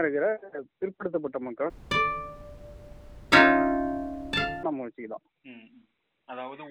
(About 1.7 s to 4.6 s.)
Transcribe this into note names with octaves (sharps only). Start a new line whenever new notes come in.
D5
C#4 D#4 F4 C#5 E5
F5 A5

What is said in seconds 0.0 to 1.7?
இருக்கிற பிற்படுத்தப்பட்ட மக்களை